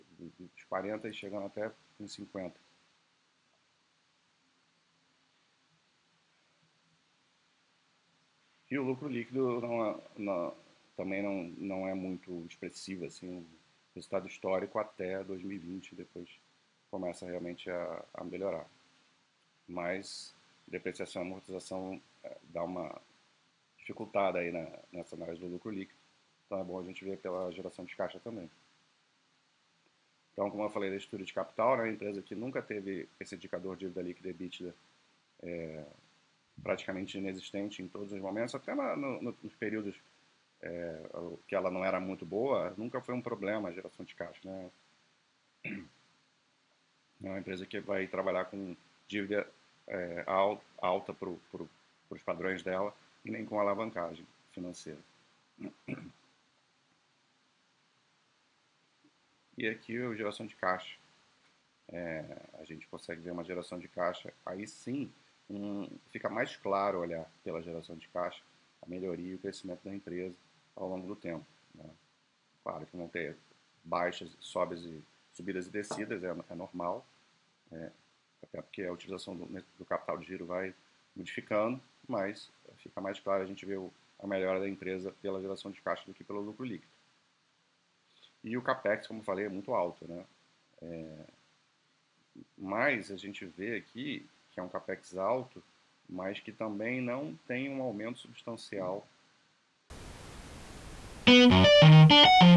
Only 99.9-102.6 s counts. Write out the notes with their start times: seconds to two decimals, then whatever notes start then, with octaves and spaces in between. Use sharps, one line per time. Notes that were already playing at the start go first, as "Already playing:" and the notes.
101.28 B3
101.51 F#2
101.64 D5
101.82 D#3
102.11 D4
102.25 F#5
102.41 F3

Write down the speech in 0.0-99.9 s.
dos 40 e chegando até uns 50. E o lucro líquido não, é, não, também não, não é muito expressivo, assim, o resultado histórico até 2020, depois começa realmente a, a melhorar. Mas depreciação e amortização é, dá uma dificultada aí na, nessa análise do lucro líquido, então é bom a gente ver pela geração de caixa também. Então, como eu falei da estrutura de capital, né, a empresa que nunca teve esse indicador de dívida líquida e EBITDA é, praticamente inexistente em todos os momentos, até na, no, nos períodos é, que ela não era muito boa, nunca foi um problema a geração de caixa. Né? É uma empresa que vai trabalhar com dívida é, alta para os padrões dela e nem com alavancagem financeira. E aqui a geração de caixa. É, a gente consegue ver uma geração de caixa, aí sim um, fica mais claro olhar pela geração de caixa a melhoria e o crescimento da empresa ao longo do tempo. Né? Claro que vão ter baixas, sobes e subidas e descidas, é, é normal, é, até porque a utilização do, do, capital de giro vai modificando, mas fica mais claro a gente ver a melhora da empresa pela geração de caixa do que pelo lucro líquido. E o capex, como falei, é muito alto, né? É, mas a gente vê aqui que é um capex alto, mas que também não tem um aumento substancial